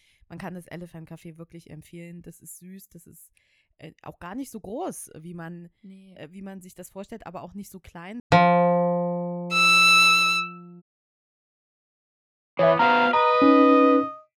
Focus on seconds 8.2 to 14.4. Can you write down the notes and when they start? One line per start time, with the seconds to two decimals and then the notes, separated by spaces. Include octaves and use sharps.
8.32 F3
9.53 E6
12.59 E3 B3 C#5 E5
12.79 B3 F#4 C5 F5 A#5
13.13 B4 D#5 A#5
13.42 C#4 D#4